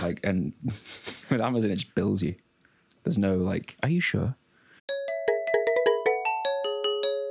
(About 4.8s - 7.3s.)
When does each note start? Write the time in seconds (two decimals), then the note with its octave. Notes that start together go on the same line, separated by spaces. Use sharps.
4.89 C#5
5.08 E5
5.28 G#4 A#4 E5
5.47 E5
5.54 G#4 A#4
5.67 A#4 E5
5.76 B4
5.86 G#4 A#4 B5
6.06 A4 B4 F#5
6.25 A5
6.45 C#5
6.64 G#4
6.84 G#4
7.03 C#5